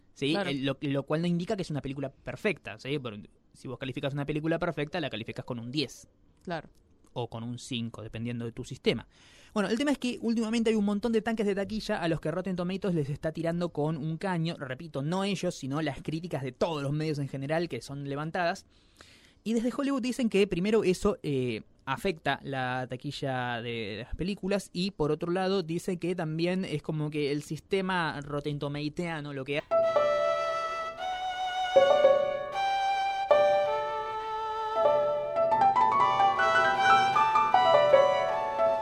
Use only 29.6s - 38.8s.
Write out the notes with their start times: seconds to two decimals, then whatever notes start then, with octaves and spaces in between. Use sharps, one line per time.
29.71 E5
29.84 E5
29.96 D5
30.99 F#5
31.76 C#5
31.90 D5
32.04 C#5
32.53 G5
33.31 D5 G5
33.69 A4
34.76 E5
34.85 D5
35.36 E5
35.51 A5
35.61 G5
35.76 B5
35.81 A5
35.92 C#6
36.00 D5 B5
36.19 G5
36.39 E5 F#6
36.55 F#6
36.64 G6
36.77 G5
36.85 F#6
36.90 E6
37.16 A5 D6
37.35 D6
37.54 F#5 B5
37.65 E5
37.74 D5
37.93 C#5 B5
38.31 A5
38.59 E5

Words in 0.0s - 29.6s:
¿sí? Claro. El- Lo, lo cual no indica que es una película perfecta. ¿sí? Pero si vos calificas una película perfecta, la calificas con un 10 Claro. o con un 5, dependiendo de tu sistema. Bueno, el tema es que últimamente hay un montón de tanques de taquilla a los que Rotten Tomatoes les está tirando con un caño. Repito, no ellos, sino las críticas de todos los medios en general que son levantadas. Y desde Hollywood dicen que primero eso eh, afecta la taquilla de las películas y por otro lado dicen que también es como que el sistema Rotten Tomatoeano lo que